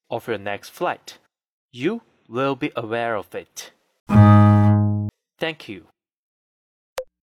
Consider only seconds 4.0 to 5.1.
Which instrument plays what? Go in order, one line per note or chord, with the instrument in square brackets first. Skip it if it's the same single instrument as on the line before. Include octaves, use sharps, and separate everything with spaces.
[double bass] G#2